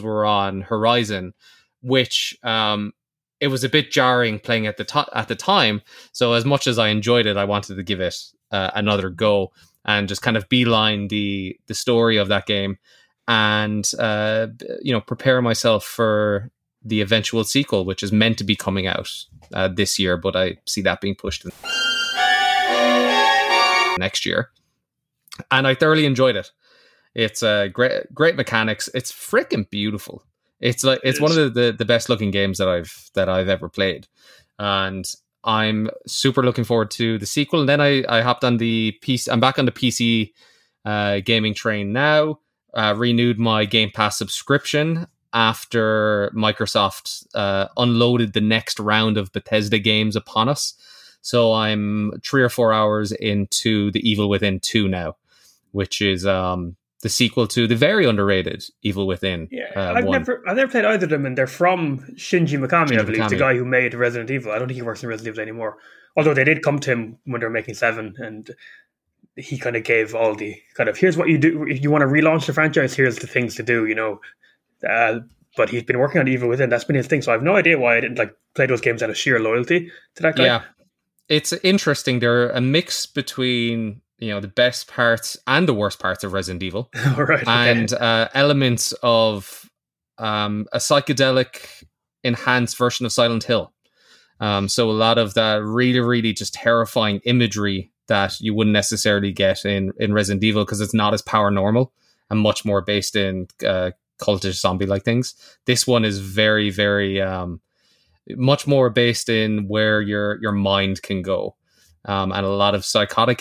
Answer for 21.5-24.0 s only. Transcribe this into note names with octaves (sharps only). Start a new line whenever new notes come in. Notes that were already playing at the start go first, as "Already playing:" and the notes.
F6 G6
G4 F#5 G#6 A6
B3 F4 C#5 D5 C#6 A#6
G#4 C#5 G5 A5 G#6 A#6
F4 F#4 C#5 A#5 D6 C#7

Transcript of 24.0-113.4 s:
next year. And I thoroughly enjoyed it. It's a uh, great, great mechanics. It's freaking beautiful. It's like it's it one of the, the, the best looking games that I've that I've ever played, and I'm super looking forward to the sequel. And then I, I hopped on the PC. I'm back on the PC uh, gaming train now. Uh, renewed my Game Pass subscription after Microsoft uh, unloaded the next round of Bethesda games upon us. So I'm three or four hours into The Evil Within 2 now, which is um, the sequel to the very underrated Evil Within. Yeah, uh, I've one. never I've never played either of them, and they're from Shinji Mikami, Shinji I believe, Mikami. the guy who made Resident Evil. I don't think he works in Resident Evil anymore. Although they did come to him when they were making Seven, and he kind of gave all the kind of here's what you do if you want to relaunch the franchise. Here's the things to do. You know, uh, but he's been working on Evil Within. That's been his thing. So I have no idea why I didn't like play those games out of sheer loyalty to that guy. Yeah, it's interesting. They're a mix between you know the best parts and the worst parts of Resident Evil, right, and uh, elements of um, a psychedelic enhanced version of Silent Hill. Um, so a lot of that really, really just terrifying imagery that you wouldn't necessarily get in in Resident Evil because it's not as paranormal and much more based in uh, cultish zombie like things. This one is very, very um, much more based in where your your mind can go, um, and a lot of psychotic